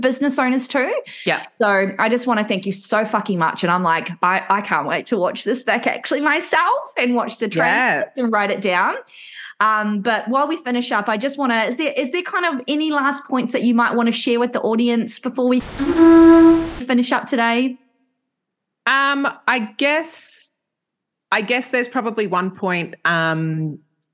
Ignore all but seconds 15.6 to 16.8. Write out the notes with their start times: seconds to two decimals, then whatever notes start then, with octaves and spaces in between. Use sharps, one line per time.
15.79 C#4
15.87 F4
15.95 E4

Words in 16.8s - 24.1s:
finish up today? Um, I guess I guess there's probably one point um